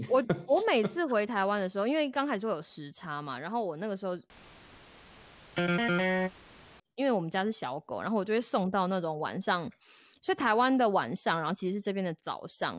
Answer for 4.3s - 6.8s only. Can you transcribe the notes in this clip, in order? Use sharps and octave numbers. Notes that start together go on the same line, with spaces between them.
F3
F3
A#3
F3
F#3